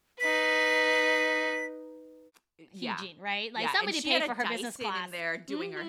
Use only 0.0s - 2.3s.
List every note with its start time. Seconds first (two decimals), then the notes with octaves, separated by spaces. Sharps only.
0.20 D#4 B4 B6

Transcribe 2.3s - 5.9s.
Yeah. Hee Jin, right? Like Yeah, somebody paid for her business Dyson class. in there doing her Mhm.